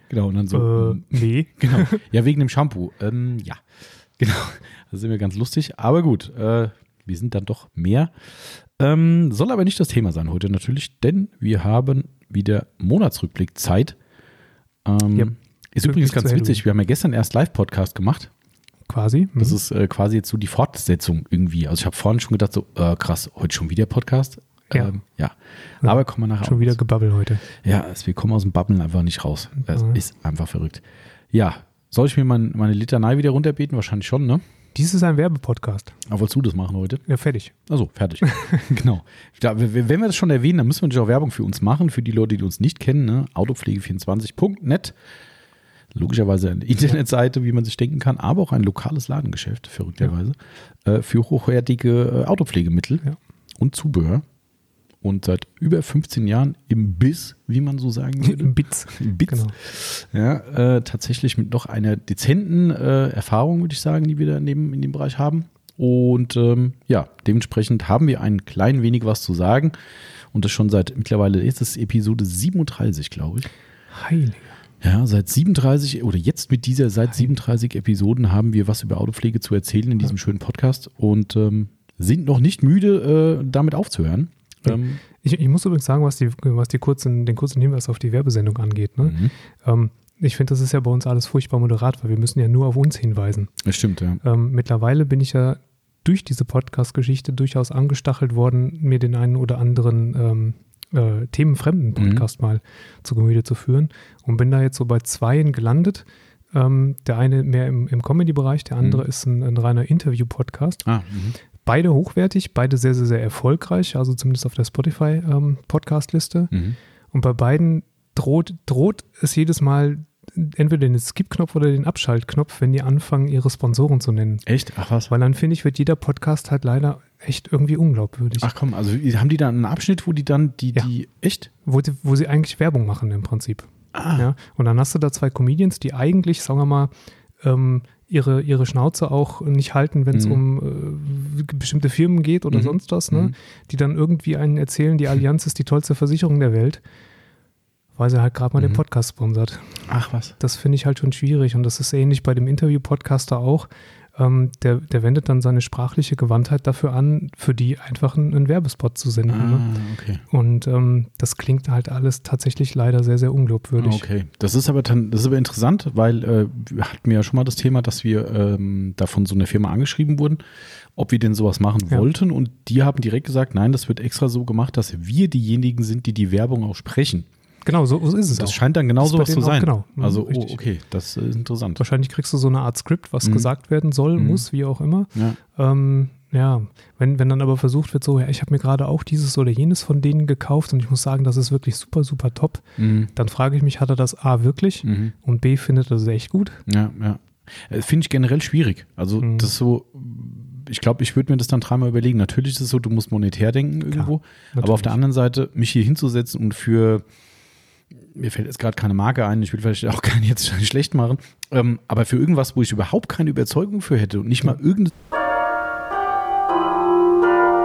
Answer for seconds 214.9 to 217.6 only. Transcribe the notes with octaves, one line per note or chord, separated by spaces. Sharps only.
D#4 C#5 D5 F5
G4 F#5 G5
F3 E4 D#5 B5
A#4 B4 D5 F5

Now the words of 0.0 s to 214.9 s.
genau, und dann so. äh, ähm, nee. genau. Ja, wegen dem Shampoo. Ähm, ja, genau. Das ist immer ganz lustig. Aber gut, äh, wir sind dann doch mehr. Ähm, soll aber nicht das Thema sein heute natürlich, denn wir haben wieder Monatsrückblick Zeit. Ähm, Ja. Ist übrigens ganz witzig. Wir haben ja gestern erst Live-Podcast gemacht. Quasi. Das Mhm. ist äh, quasi jetzt so die Fortsetzung irgendwie. Also ich habe vorhin schon gedacht, so äh, krass, heute schon wieder Podcast. Ja. Ähm, ja. Ja. Aber kommen wir nachher Schon wieder gebabbel heute. Ja, es, wir kommen aus dem Babbeln einfach nicht raus. Das Mhm. ist einfach verrückt. Ja, soll ich mir mein, meine Litanei wieder runterbeten? Wahrscheinlich schon, ne? Dies ist ein Werbepodcast. Aber wolltest du das machen heute? Ja, fertig. Also fertig. genau. Da, wenn wir das schon erwähnen, dann müssen wir natürlich auch Werbung für uns machen, für die Leute, die uns nicht kennen. Ne? Autopflege24.net. Logischerweise eine Internetseite, wie man sich denken kann, aber auch ein lokales Ladengeschäft, verrückterweise, äh, für hochwertige äh, Autopflegemittel Ja. und Zubehör. Und seit über 15 Jahren im Biss, wie man so sagen würde. Bits. Im Bitz. Genau. Ja, äh, tatsächlich mit noch einer dezenten äh, Erfahrung, würde ich sagen, die wir da in dem, in dem Bereich haben. Und ähm, ja, dementsprechend haben wir ein klein wenig was zu sagen. Und das schon seit mittlerweile, jetzt ist Episode 37, glaube ich. Heilige. Ja, seit 37 oder jetzt mit dieser seit 37 Episoden haben wir was über Autopflege zu erzählen in diesem schönen Podcast und ähm, sind noch nicht müde, äh, damit aufzuhören. Ähm, Ich, ich muss übrigens sagen, was, die, was die kurzen, den kurzen Hinweis auf die Werbesendung angeht. Ne? mhm. Ähm, ich finde, das ist ja bei uns alles furchtbar moderat, weil wir müssen ja nur auf uns hinweisen. Das stimmt, ja. Ähm, mittlerweile bin ich ja durch diese Podcast-Geschichte durchaus angestachelt worden, mir den einen oder anderen ähm, äh, themenfremden Podcast mal zu Gemüte zu führen und bin da jetzt so bei zweien gelandet. Ähm, der eine mehr im, im Comedy-Bereich, der andere Mhm. ist ein, ein reiner Interview-Podcast. Ah, mhm. Beide hochwertig, beide sehr, sehr, sehr erfolgreich, also zumindest auf der Spotify-Podcast-Liste. Mhm. Und bei beiden droht, droht es jedes Mal entweder den Skip-Knopf oder den Abschaltknopf, wenn die anfangen, ihre Sponsoren zu nennen. Echt? Ach was? Weil dann finde ich, wird jeder Podcast halt leider echt irgendwie unglaubwürdig. Ach komm, also haben die da einen Abschnitt, wo die dann die, Ja. die, echt? Wo, die, wo sie eigentlich Werbung machen im Prinzip. Ah, Ja? Und dann hast du da zwei Comedians, die eigentlich, sagen wir mal, ähm, ihre, ihre Schnauze auch nicht halten, wenn es Mhm. um äh, bestimmte Firmen geht oder Mhm. sonst was, ne? Mhm. die dann irgendwie einen erzählen, die Allianz ist die tollste Versicherung der Welt, weil sie halt gerade mal den Mhm. Podcast sponsert. Ach was. Das finde ich halt schon schwierig und das ist ähnlich bei dem Interview-Podcaster auch. Ähm, der, der wendet dann seine sprachliche Gewandtheit dafür an, für die einfach einen, einen Werbespot zu senden. Ne? Ah, okay. Und ähm, das klingt halt alles tatsächlich leider sehr, sehr unglaubwürdig. Okay, das ist aber dann, das ist aber interessant, weil äh, wir hatten ja schon mal das Thema, dass wir ähm, da von so einer Firma angeschrieben wurden, ob wir denn sowas machen Ja. wollten und die haben direkt gesagt, nein, das wird extra so gemacht, dass wir diejenigen sind, die die Werbung auch sprechen. Genau, so, so ist es Das auch. scheint dann genau bei sowas zu sein. genau. Mhm, Also, oh, okay, das ist interessant. Wahrscheinlich kriegst du so eine Art Skript, was Mhm. gesagt werden soll, Mhm. muss, wie auch immer. Ja. Ähm, ja, wenn, wenn dann aber versucht wird, so, ja, ich habe mir gerade auch dieses oder jenes von denen gekauft und ich muss sagen, das ist wirklich super, super top, Mhm. dann frage ich mich, hat er das A wirklich Mhm. und B findet er das echt gut? Ja, ja. Äh, Finde ich generell schwierig. Also, Mhm. das so, ich glaube, ich würde mir das dann dreimal überlegen. Natürlich ist es so, du musst monetär denken irgendwo. Aber auf der anderen Seite, mich hier hinzusetzen und für, mir fällt jetzt gerade keine Marke ein, ich will vielleicht auch keine jetzt schlecht machen, ähm, aber für irgendwas, wo ich überhaupt keine Überzeugung für hätte und nicht mal irgendeine